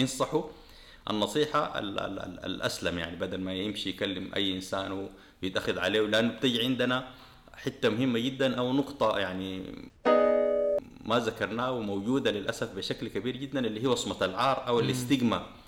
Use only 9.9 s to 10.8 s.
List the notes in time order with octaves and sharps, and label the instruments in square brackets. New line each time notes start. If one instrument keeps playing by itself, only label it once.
[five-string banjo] B3 D#4 G#4 D#5 [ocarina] D5